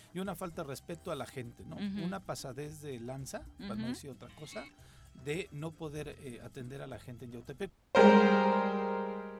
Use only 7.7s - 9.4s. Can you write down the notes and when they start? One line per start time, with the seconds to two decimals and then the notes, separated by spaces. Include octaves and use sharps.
7.95 G3 G#3 A#4 C5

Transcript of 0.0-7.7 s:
y una falta de respeto a la gente, ¿no? Una pasadez de lanza, para no decir otra cosa, de no poder eh, atender a la gente en Yautepec.